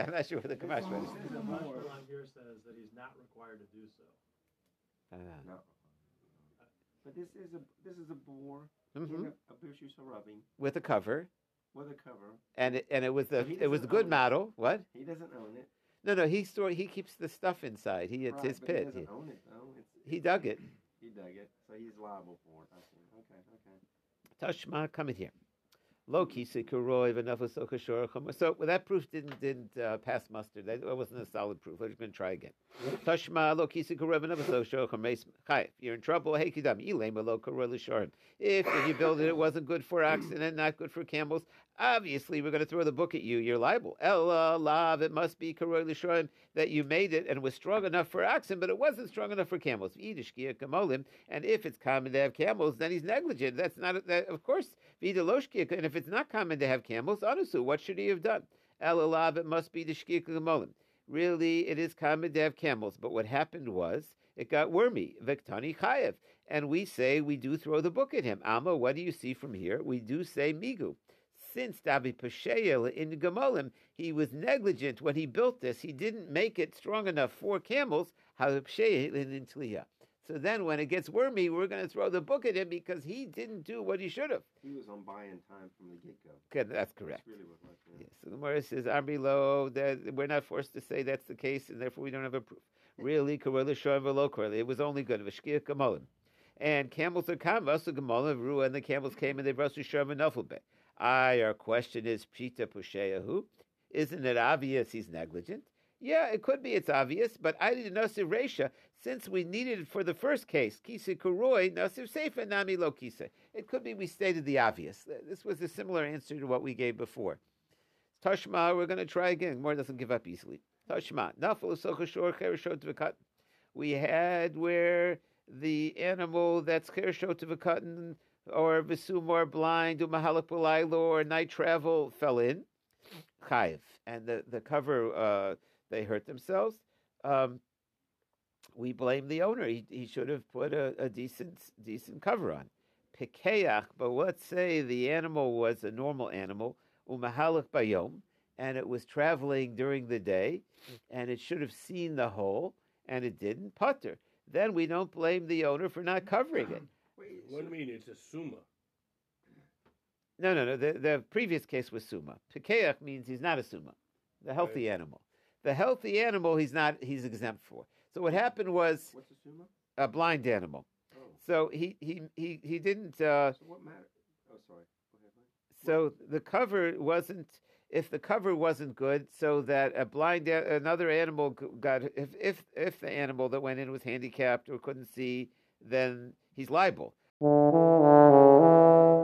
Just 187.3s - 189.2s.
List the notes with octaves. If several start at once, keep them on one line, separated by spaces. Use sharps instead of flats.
D3
E3
D3
C#3
E3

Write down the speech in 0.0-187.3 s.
I'm not sure what the Kamash Malon is. The Mashmalan here says that he's not required to do so. Uh, No. But this is a this is a bor mhm. a, a Birshus rubbing With a cover, with a cover. and it, and it was a So it was a good own it. model. What? He doesn't own it. No, no, he store he keeps the stuff inside. He it's Right, his but He pit. doesn't He, own it though. It's, he dug it. He dug it, so he's liable for it. Okay, okay. Tashma, come in here. So well, that proof didn't didn't uh, pass muster. That wasn't a solid proof. We're going to try again. Tashma lo chayef. You're in trouble. Hey kidam. If when you build it, it wasn't good for oxen and not good for camels. Obviously, we're going to throw the book at you. You're liable. Ella lav. It must be that you made it and was strong enough for oxen, but it wasn't strong enough for camels. And if it's common to have camels, then he's negligent. That's not that. Of course. And if it's not common to have camels, anusu. What should he have done? Ella lav. It must be the shkia kamolim. Really, it is common to have camels, but what happened was it got wormy. Vektani chayev, and we say we do throw the book at him. Amma, what do you see from here? We do say migu. Since Dabi Pesheil in Gamolim, he was negligent when he built this. He didn't make it strong enough for camels. How in Tliya. So then, when it gets wormy, we're going to throw the book at him because he didn't do what he should have. He was on buying time from the get go. Okay, that's correct. That's really what like yeah. Yes. So the Gemara says, Arbilo, that we're not forced to say that's the case, and therefore we don't have a proof. Really, Karela Shoim Velo Karela. It was only good. Vashkia Gamolim. And camels are come, Vasu Gamolim, and the camels came and they Shoim and Nufflebe. I, our question is, Pshita Pusheyahu. Isn't it obvious he's negligent? Yeah, it could be it's obvious, but I didn't Nasir Resha, since we needed it for the first case, Kisa Kuroi, Nasir Seifa Nami Lo Kisa. It could be we stated the obvious. This was a similar answer to what we gave before. Tashma, we're going to try again. More doesn't give up easily. Tashma, Nafal Sochashor Cherishot V'kat. We had where the animal that's Cherishot V'kat or Visumor blind, Umahalak or night travel fell in. Chayiv. And the, the cover, uh, they hurt themselves. Um, we blame the owner. He, he should have put a, a decent decent cover on. Pikeach, but let's say the animal was a normal animal, umahalik bayom, and it was traveling during the day, and it should have seen the hole, and it didn't, putter. Then we don't blame the owner for not covering it. Wait, What do you mean? It's a summa. No, no, no. The, the previous case was suma. Pikeach means he's not a suma, the healthy animal. The healthy animal he's not he's exempt for. So what happened was what's a a blind animal. Oh, So he he he he didn't. Uh, so what matter? Oh, sorry. Go ahead. Mike. so the cover wasn't. If the cover wasn't good, so that a blind a- another animal got if if if the animal that went in was handicapped or couldn't see, then he's liable.